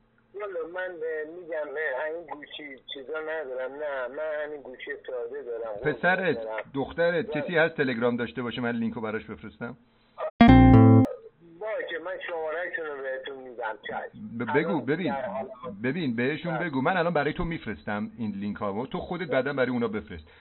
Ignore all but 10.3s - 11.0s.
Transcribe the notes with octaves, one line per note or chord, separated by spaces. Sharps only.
A#3
A#1 C4
A2